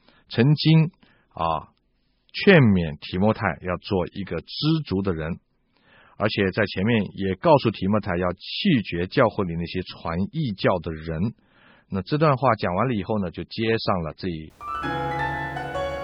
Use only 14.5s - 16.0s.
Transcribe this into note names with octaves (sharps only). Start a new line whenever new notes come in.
D6
E6
F#6
D2 C#3 E3 G#5 G#6
B6
A5 A6
F#5 F#6
C#5 C#6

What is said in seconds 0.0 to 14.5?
曾经啊劝勉提摩太要做一个知足的人，而且在前面也告诉提摩太要弃绝教会里那些传异教的人。那这段话讲完了以后呢，就接上了这